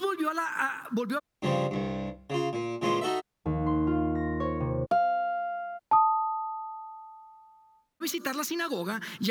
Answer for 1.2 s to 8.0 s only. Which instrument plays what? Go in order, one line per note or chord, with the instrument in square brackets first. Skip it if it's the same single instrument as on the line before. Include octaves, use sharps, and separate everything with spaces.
[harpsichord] G2 C#3 F3 G3
C2 G2
C#3 F4
A#2
A#2 E3 G#3 C#4 F4
D#4 F#4 A4 E5
[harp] D#2
C6
F4
A#6
C#5
C3
[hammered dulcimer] F5
[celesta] A5 D#6